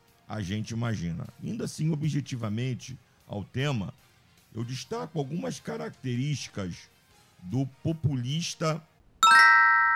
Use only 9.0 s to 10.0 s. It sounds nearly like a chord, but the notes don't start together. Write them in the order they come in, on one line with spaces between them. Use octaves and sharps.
E6 A#5 G6 A#6 B6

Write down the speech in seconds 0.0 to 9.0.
a gente imagina. Ainda assim, objetivamente, ao tema, eu destaco algumas características do populista